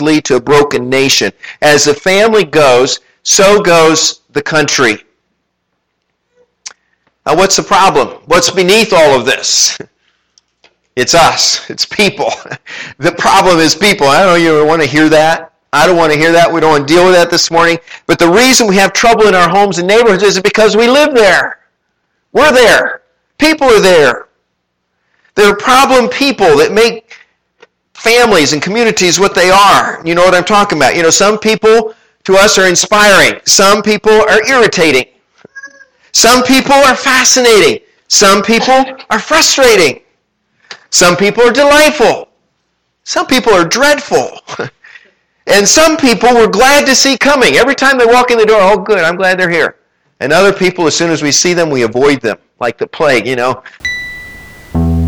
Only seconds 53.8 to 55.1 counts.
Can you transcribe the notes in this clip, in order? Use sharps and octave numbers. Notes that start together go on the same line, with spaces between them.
B6
E2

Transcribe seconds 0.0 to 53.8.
lead to a broken nation. As the family goes, so goes the country. Now, what's the problem? What's beneath all of this? It's us. It's people. The problem is people. I don't know you want to hear that. I don't want to hear that. We don't want to deal with that this morning. But the reason we have trouble in our homes and neighborhoods is because we live there. We're there. People are there. There are problem people that make families and communities what they are. You know what I'm talking about. You know, some people to us are inspiring. Some people are irritating. Some people are fascinating. Some people are frustrating. Some people are delightful. Some people are dreadful. and some people we're glad to see coming. Every time they walk in the door, oh, good, I'm glad they're here. And other people, as soon as we see them, we avoid them like the plague. You know,